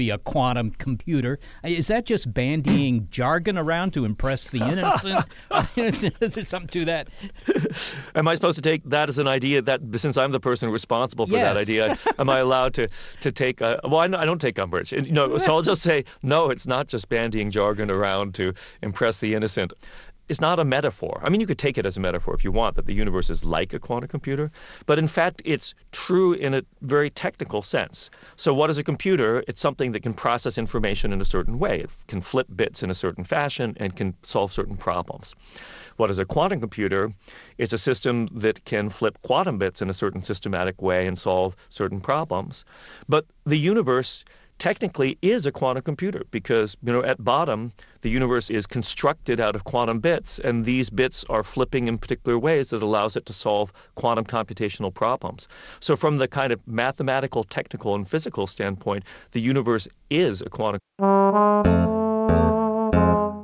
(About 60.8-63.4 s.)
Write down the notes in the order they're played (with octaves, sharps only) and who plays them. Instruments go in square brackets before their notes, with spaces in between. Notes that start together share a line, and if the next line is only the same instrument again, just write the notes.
[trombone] G3
G#3
[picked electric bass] F2 [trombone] A3
[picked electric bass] E2
[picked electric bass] F2 [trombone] G#3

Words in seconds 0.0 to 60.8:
be a quantum computer. Is that just bandying jargon around to impress the innocent? is there something to that? Am I supposed to take that as an idea that since I'm the person responsible for yes. that idea, am I allowed to to take? A, well, I, don't take umbrage. You know, so I'll just say no. It's not just bandying jargon around to impress the innocent is not a metaphor. I mean, you could take it as a metaphor if you want, that the universe is like a quantum computer, but in fact, it's true in a very technical sense. So, what is a computer? It's something that can process information in a certain way. It can flip bits in a certain fashion and can solve certain problems. What is a quantum computer? It's a system that can flip quantum bits in a certain systematic way and solve certain problems. But the universe technically is a quantum computer because you know at bottom the universe is constructed out of quantum bits and these bits are flipping in particular ways that allows it to solve quantum computational problems. So from the kind of mathematical technical and physical standpoint the universe is a quantum